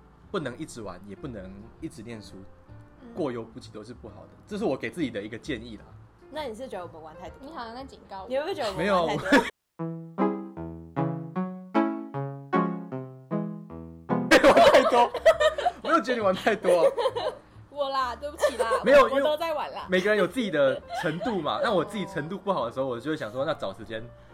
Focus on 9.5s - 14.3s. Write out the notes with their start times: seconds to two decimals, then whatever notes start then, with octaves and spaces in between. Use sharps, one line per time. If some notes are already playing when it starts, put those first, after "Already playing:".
9.79 E3
10.18 G3 C4 E4 G#4
10.57 E2
10.96 C#3 E3
11.36 F#3
11.74 A3 C#4 E4
12.14 C#3
12.53 F3 G#3 C#4 F#4
12.92 C3
13.31 E3 G#3
13.70 E2
14.09 C3 F3 G#3 B3